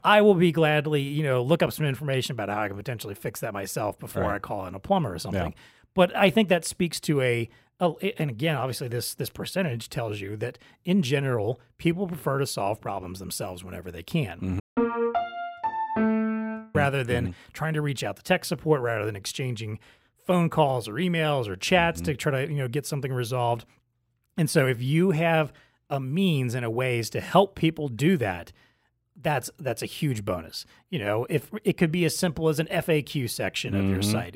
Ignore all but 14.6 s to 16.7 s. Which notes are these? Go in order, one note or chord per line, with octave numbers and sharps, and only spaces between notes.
A#3
F5
A5
A3